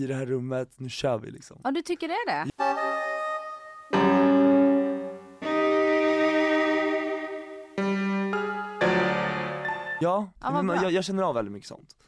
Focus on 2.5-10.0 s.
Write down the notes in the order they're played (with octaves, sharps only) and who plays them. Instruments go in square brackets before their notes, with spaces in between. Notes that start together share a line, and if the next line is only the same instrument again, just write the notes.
[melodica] C#4 G4 A5
D#5
[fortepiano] F#2 G3 [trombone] C#4
[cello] D#4 G4
[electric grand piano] G3
G#4 F6
D2 F3 F#3 D5 G#6 A6
A5 A6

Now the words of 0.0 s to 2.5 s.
i det här rummet, nu kör vi liksom. Ja du tycker det är det?